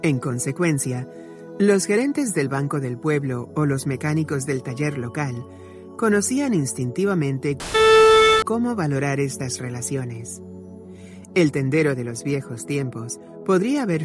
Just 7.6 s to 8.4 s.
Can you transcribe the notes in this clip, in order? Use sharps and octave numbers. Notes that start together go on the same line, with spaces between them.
A4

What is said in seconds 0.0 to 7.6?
En consecuencia, los gerentes del Banco del Pueblo o los mecánicos del taller local conocían instintivamente